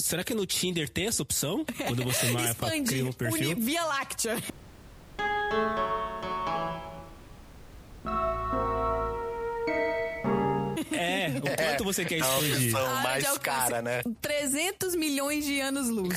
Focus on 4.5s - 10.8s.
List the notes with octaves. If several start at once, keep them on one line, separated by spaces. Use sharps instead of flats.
G#4
A3
F#3
F#3
E3
A1 F#4 E5 E6
C4 A#4
D#4 E5 C#7
C#3 G3 A#3 G#4 A4 A#5